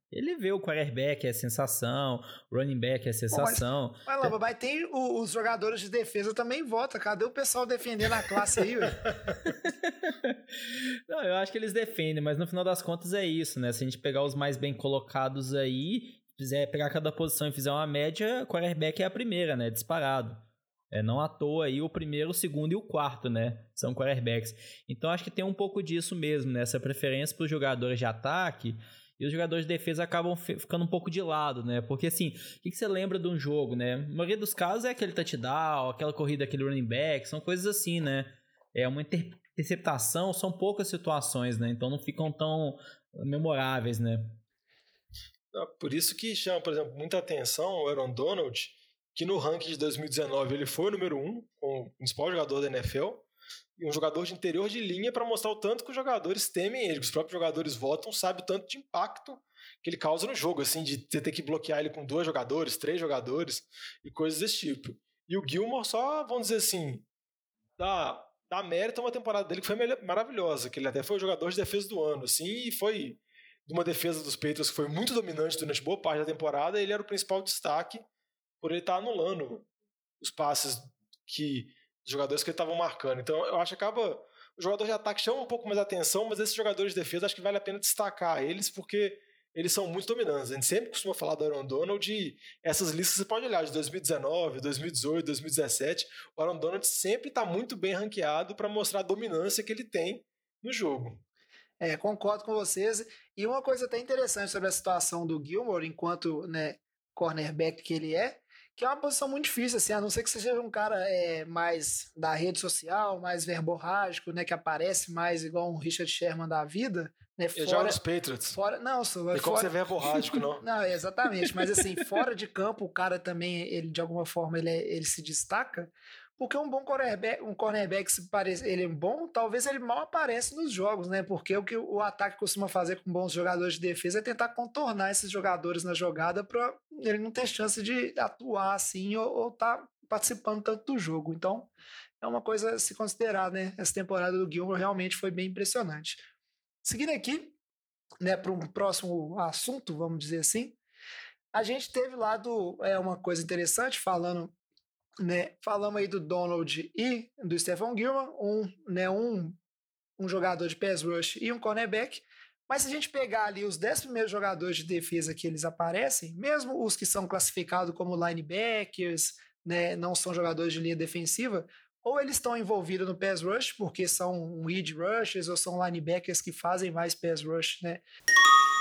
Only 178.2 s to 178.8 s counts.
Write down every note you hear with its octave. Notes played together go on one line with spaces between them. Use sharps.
A#6
C#6
D#6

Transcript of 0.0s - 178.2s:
Ele vê o quarterback é sensação, o running back é sensação. Pô, mas, mas, mas tem o, os jogadores de defesa também votam. Cadê o pessoal defendendo a classe aí, velho? Não, eu acho que eles defendem, mas no final das contas é isso, né? Se a gente pegar os mais bem colocados aí, fizer pegar cada posição e fizer uma média, quarterback é a primeira, né? Disparado. É, não à toa aí o primeiro, o segundo e o quarto, né? São quarterbacks. Então acho que tem um pouco disso mesmo, né? Essa preferência para os jogadores de ataque e os jogadores de defesa acabam ficando um pouco de lado, né? Porque assim, o que, você lembra de um jogo, né? A maioria dos casos é aquele touchdown, aquela corrida, aquele running back, são coisas assim, né? É uma interceptação, são poucas situações, né? Então não ficam tão memoráveis, né? Por isso que chama, por exemplo, muita atenção o Aaron Donald, que no ranking de 2019 ele foi o número um, o principal jogador da NFL, um jogador de interior de linha para mostrar o tanto que os jogadores temem ele, que os próprios jogadores votam, sabe o tanto de impacto que ele causa no jogo, assim, de ter que bloquear ele com dois jogadores, três jogadores e coisas desse tipo. E o Gilmore só, vamos dizer assim, dá, dá mérito a uma temporada dele que foi maravilhosa, que ele até foi o jogador de defesa do ano, assim, e foi de uma defesa dos Patriots que foi muito dominante durante boa parte da temporada, ele era o principal destaque por ele estar anulando os passes que jogadores que estavam marcando. Então eu acho que acaba. O jogador de ataque chama um pouco mais atenção, mas esses jogadores de defesa acho que vale a pena destacar eles, porque eles são muito dominantes. A gente sempre costuma falar do Aaron Donald e essas listas você pode olhar de 2019, 2018, 2017. O Aaron Donald sempre está muito bem ranqueado para mostrar a dominância que ele tem no jogo. É, concordo com vocês. E uma coisa até interessante sobre a situação do Gilmore, enquanto né, cornerback que ele é, que é uma posição muito difícil, assim, a não ser que você seja um cara é, mais da rede social, mais verborrágico, né, que aparece mais igual um Richard Sherman da vida, né, fora, joga nos Patriots. Fora, não, só, e como você é verborrágico, não? não, exatamente, mas assim, fora de campo, o cara também, ele de alguma forma, ele, é, ele se destaca, porque um bom cornerback, um cornerback se parece, ele é bom, talvez ele mal aparece nos jogos, né? Porque o que o ataque costuma fazer com bons jogadores de defesa é tentar contornar esses jogadores na jogada para ele não ter chance de atuar assim ou estar tá participando tanto do jogo. Então, é uma coisa a se considerar, né? Essa temporada do Gilmore realmente foi bem impressionante. Seguindo aqui, né, para um próximo assunto, vamos dizer assim, a gente teve lá do, é uma coisa interessante falando né, falamos aí do Donald e do Stephen Gilman, um, né, um, um jogador de pass rush e um cornerback. Mas se a gente pegar ali os 10 primeiros jogadores de defesa que eles aparecem, mesmo os que são classificados como linebackers, né, não são jogadores de linha defensiva, ou eles estão envolvidos no pass rush, porque são lead rushers, ou são linebackers que fazem mais pass rush né,